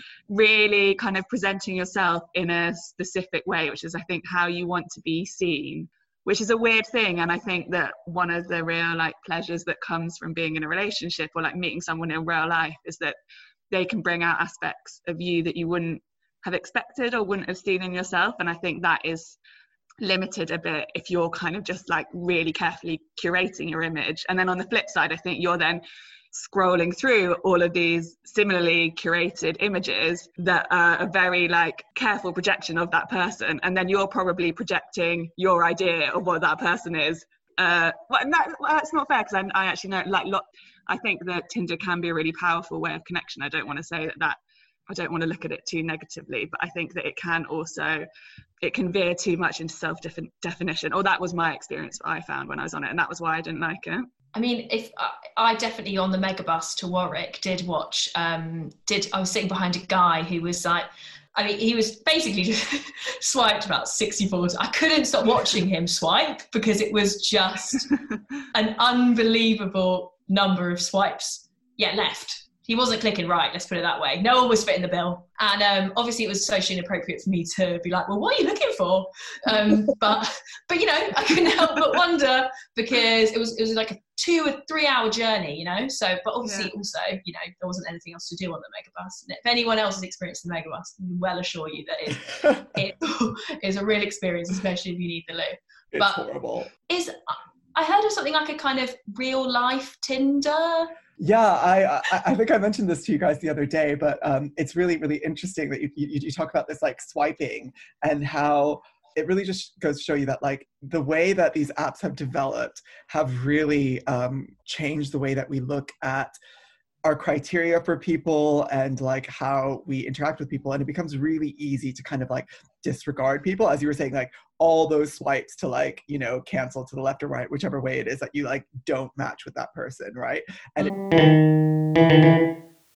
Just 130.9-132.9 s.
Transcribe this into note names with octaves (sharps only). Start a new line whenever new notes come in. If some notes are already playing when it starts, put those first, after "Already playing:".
Already playing: G3
E3
D#3
E3
D#3
E3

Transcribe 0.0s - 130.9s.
really kind of presenting yourself in a specific way which is i think how you want to be seen which is a weird thing and i think that one of the real like pleasures that comes from being in a relationship or like meeting someone in real life is that they can bring out aspects of you that you wouldn't have expected or wouldn't have seen in yourself and i think that is limited a bit if you're kind of just like really carefully curating your image. And then on the flip side i think you're then scrolling through all of these similarly curated images that are a very like careful projection of that person and then you're probably projecting your idea of what that person is uh well, that, well, that's not fair because I, I, actually know like lot i think that tinder can be a really powerful way of connection i don't want to say that that I don't want to look at it too negatively, but I think that it can also it can veer too much into self definition. Or that was my experience I found when I was on it, and that was why I didn't like it. I mean, if I, I definitely on the megabus to Warwick did watch, um, did I was sitting behind a guy who was like, I mean, he was basically just swiped about 64 times. I couldn't stop watching him swipe because it was just an unbelievable number of swipes. Yeah, left he wasn't clicking right. Let's put it that way. No one was fitting the bill, and um, obviously it was socially inappropriate for me to be like, "Well, what are you looking for?" Um, but but you know, I couldn't help but wonder because it was it was like a two or three hour journey, you know. So, but obviously yeah. also, you know, there wasn't anything else to do on the megabus. And if anyone else has experienced the megabus, I can well assure you that it, it is a real experience, especially if you need the loo. It's but horrible. Is I heard of something like a kind of real life Tinder Yeah, I, I, I think I mentioned this to you guys the other day, but um, it's really really interesting that you, you you talk about this like swiping and how it really just goes to show you that like the way that these apps have developed have really um, changed the way that we look at our criteria for people and like how we interact with people. And it becomes really easy to kind of like disregard people as you were saying like all those swipes to like you know cancel to the left or right whichever way it is that you like don't match with that person right? And mm.